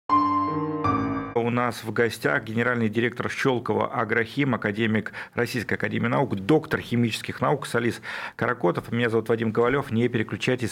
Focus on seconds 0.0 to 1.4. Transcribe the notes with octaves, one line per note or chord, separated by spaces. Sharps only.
G2 C6
D#3
A1 D6